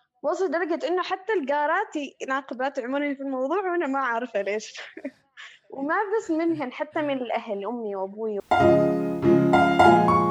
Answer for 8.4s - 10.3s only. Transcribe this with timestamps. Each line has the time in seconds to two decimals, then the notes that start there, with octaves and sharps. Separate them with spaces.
8.51 F5
8.60 C#3 F3 G#3 D#5
9.22 C#3 F3 G#3
9.53 F5
9.79 F5
9.84 A#2 F3 G#3 G#5
10.08 C#6